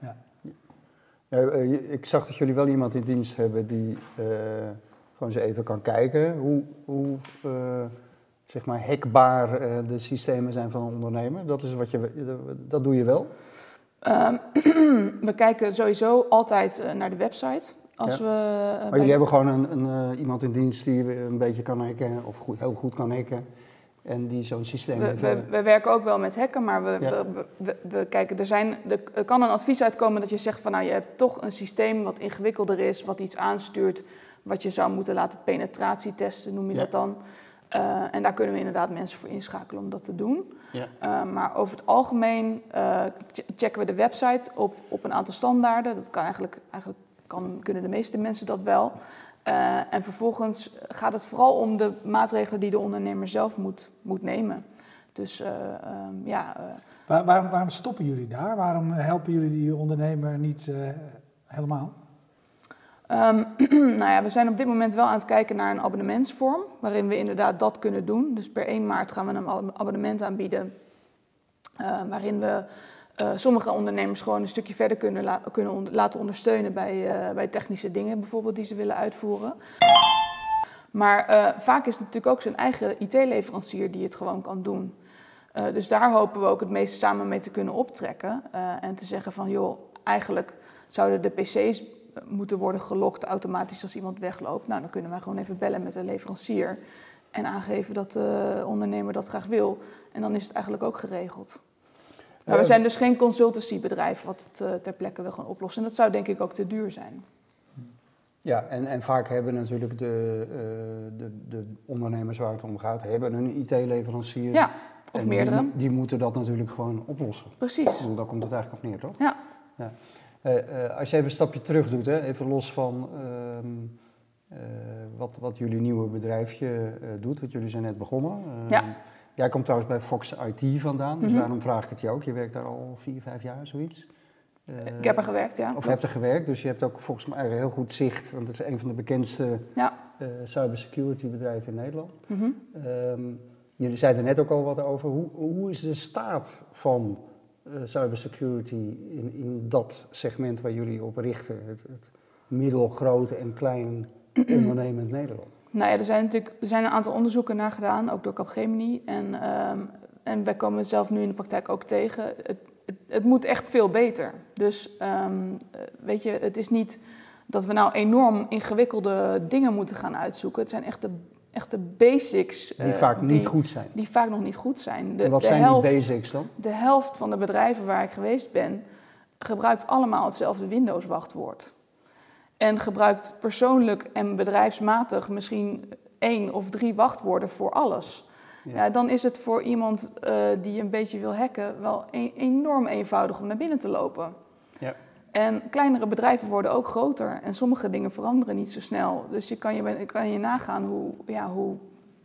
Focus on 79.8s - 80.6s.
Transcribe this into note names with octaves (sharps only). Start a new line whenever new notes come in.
F5
G#5
C6
A5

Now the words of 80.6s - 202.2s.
Maar vaak is het natuurlijk ook zijn eigen IT-leverancier die het gewoon kan doen. dus daar hopen we ook het meest samen mee te kunnen optrekken en te zeggen van joh, eigenlijk zouden de PC's moeten worden gelokt automatisch als iemand wegloopt. Nou, dan kunnen wij gewoon even bellen met de leverancier en aangeven dat de ondernemer dat graag wil. En dan is het eigenlijk ook geregeld. Maar we zijn dus geen consultancybedrijf wat het uh, ter plekke wil gaan oplossen. En dat zou denk ik ook te duur zijn. Ja, en, en vaak hebben natuurlijk de, uh, de, de ondernemers waar het om gaat, hebben een IT-leverancier. Ja, Of En meerdere. Die, die moeten dat natuurlijk gewoon oplossen. Precies. bedoel, daar komt het eigenlijk op neer, toch? Ja. Ja. Eh, eh, als je even een stapje terug doet, hè, even los van ehm, eh, wat, wat jullie nieuwe bedrijfje eh, doet, want jullie zijn net begonnen. Ehm, Ja. Jij komt trouwens bij Fox IT vandaan, dus Mhm. daarom vraag ik het je ook. Je werkt daar al vier, vijf jaar, zoiets. Eh, Ik heb er gewerkt, ja. Of hebt er gewerkt, dus je hebt ook volgens mij heel goed zicht, want het is een van de bekendste Ja. eh, cybersecurity bedrijven in Nederland. Mhm. Ehm, jullie zeiden net ook al wat over. Hoe, hoe is de staat van eh, cybersecurity in, in dat segment waar jullie op richten? Het, het middelgrote en klein ondernemend Nederland. Nou ja, er zijn natuurlijk er zijn een aantal onderzoeken naar gedaan, ook door Capgemini. En, ehm, en wij komen het zelf nu in de praktijk ook tegen. Het, het, het moet echt veel beter. Dus ehm, eh, weet je, het is niet dat we nou enorm ingewikkelde dingen moeten gaan uitzoeken. Het zijn echt de, echt de basics. Die eh, vaak niet goed zijn. Die vaak nog niet goed zijn. De, en wat de zijn helft, die basics dan? De helft van de bedrijven waar ik geweest ben, gebruikt allemaal hetzelfde Windows-wachtwoord. En gebruikt persoonlijk en bedrijfsmatig misschien één of drie wachtwoorden voor alles. Ja. Ja. dan is het voor iemand eh, die een beetje wil hacken wel e- enorm eenvoudig om naar binnen te lopen. Ja. En kleinere bedrijven worden ook groter en sommige dingen veranderen niet zo snel. Dus je kan je, kan je nagaan hoe, ja, hoe,